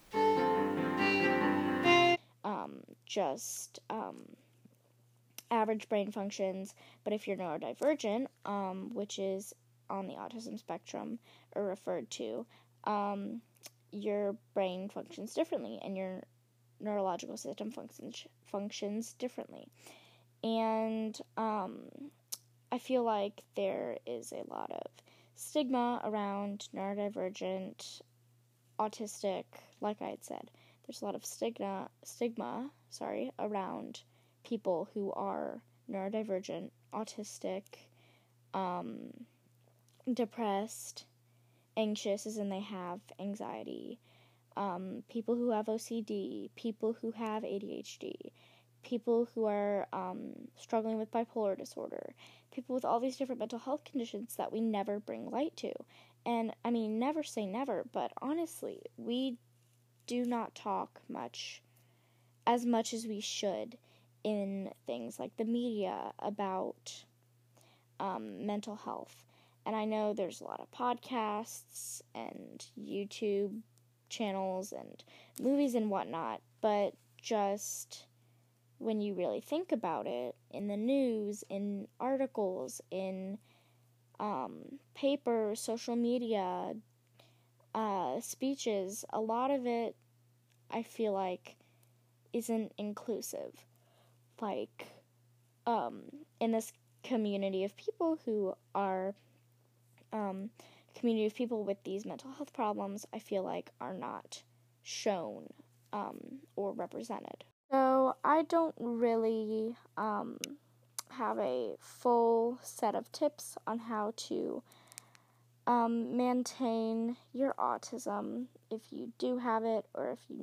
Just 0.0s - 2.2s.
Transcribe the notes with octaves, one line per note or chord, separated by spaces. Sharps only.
G2 A4
F3 C4 F4
G2
F3 C4 F4
G2 G4
F3 C4
G2
F3 C4
C3 F4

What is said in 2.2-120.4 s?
um, just um, average brain functions, but if you're neurodivergent, um, which is on the autism spectrum or referred to, um, your brain functions differently and your neurological system functions functions differently. And um, I feel like there is a lot of stigma around neurodivergent, autistic, like I had said. There's a lot of stigma stigma, sorry, around people who are neurodivergent, autistic, um, depressed, anxious, as in they have anxiety, um, people who have OCD, people who have ADHD, people who are um, struggling with bipolar disorder, people with all these different mental health conditions that we never bring light to. And I mean, never say never, but honestly, we do not talk much as much as we should in things like the media about um, mental health. And I know there's a lot of podcasts and YouTube channels and movies and whatnot, but just when you really think about it, in the news, in articles, in um, papers, social media, uh, speeches, a lot of it I feel like isn't inclusive like um, in this community of people who are um, community of people with these mental health problems, I feel like, are not shown um, or represented. So I don't really um, have a full set of tips on how to um, maintain your autism if you do have it or if you